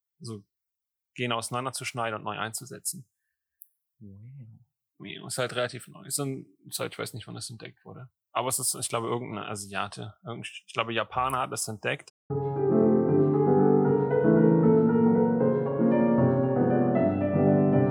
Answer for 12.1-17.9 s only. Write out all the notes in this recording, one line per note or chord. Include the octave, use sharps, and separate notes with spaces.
C#3 G#4
G4
F3 A3 C4
G4
D3 G4
G#4
G3 B3
A4
C#3 A#4
B4
E3 A3 C#4
A#4
A#2 A4
A#4
F#3 A#3
B4
C#3 C5
C#5
F3 A#3 C#4
D5
C3 C#5
C#5
F3 G#3 B3
D5
G2 E5
D5
D3 G3 B3
D5
C3 D5